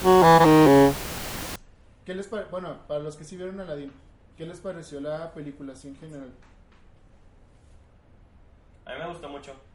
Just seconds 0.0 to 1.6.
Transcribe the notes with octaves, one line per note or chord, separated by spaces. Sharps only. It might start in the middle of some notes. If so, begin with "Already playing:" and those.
F#3
E3
E3
D#3
C#3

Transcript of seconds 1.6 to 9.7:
¿qué les bueno, para los que sí vieron Aladdin, ¿qué les pareció la película así en general? A mí me gustó mucho.